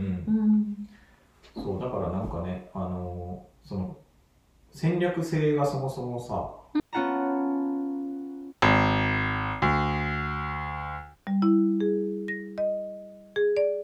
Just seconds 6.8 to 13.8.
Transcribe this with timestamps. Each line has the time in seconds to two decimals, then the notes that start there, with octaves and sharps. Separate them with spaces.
6.93 B3 C#4 F4 F#5 A5 A#5
8.62 G#1
9.62 D2
11.27 G3
11.42 E4
11.80 G#4
12.28 A#6
12.58 D#5
13.36 G#4
13.57 D5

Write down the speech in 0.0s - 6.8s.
うん。そうだからなんかねあのーその戦略性がそもそもさうん、